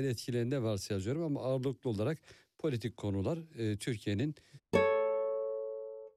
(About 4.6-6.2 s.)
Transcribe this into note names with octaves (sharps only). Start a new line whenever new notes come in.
A4 C#5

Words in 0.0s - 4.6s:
etkileyen ne varsa yazıyorum ama ağırlıklı olarak politik konular e, Türkiye'nin